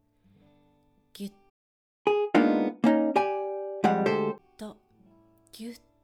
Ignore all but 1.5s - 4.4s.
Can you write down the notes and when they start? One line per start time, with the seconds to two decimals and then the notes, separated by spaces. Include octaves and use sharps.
2.07 G#4
2.35 G#3 A#3 B3 D4 D#4 F4
2.84 A#3 C#4 D#4
3.16 G4 D5 G#5
3.84 F2 G3 G#3 F#5
4.06 D2 G#3 G4 A4 C5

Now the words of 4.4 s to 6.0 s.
とぎゅっ